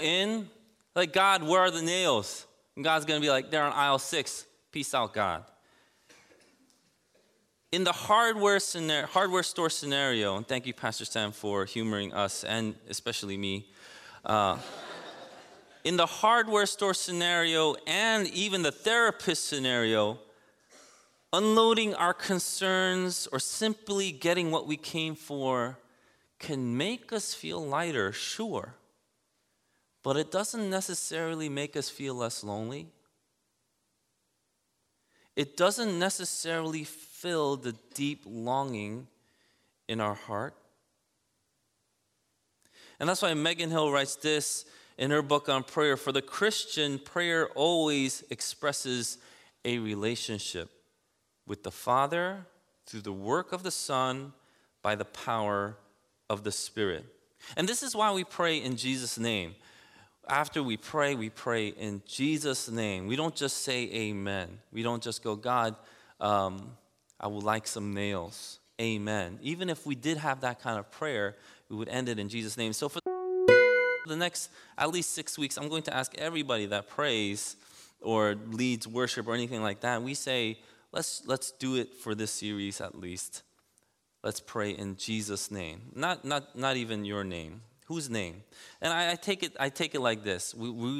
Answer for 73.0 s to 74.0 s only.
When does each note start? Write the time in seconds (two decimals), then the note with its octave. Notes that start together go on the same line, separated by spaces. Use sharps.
73.06 F#4
73.48 B4 F#6 C7